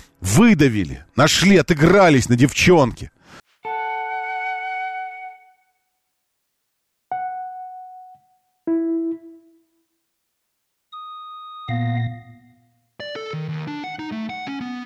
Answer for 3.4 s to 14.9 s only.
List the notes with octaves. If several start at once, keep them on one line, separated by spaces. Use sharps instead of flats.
A4 F#5
F#5
E4
D#6
A#2 B3 F5 A#6
D5
A4
D#3
D#2
D4
F#5
D#4
A3
F#5
C#4
B3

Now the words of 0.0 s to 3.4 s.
выдавили, нашли, отыгрались на девчонке.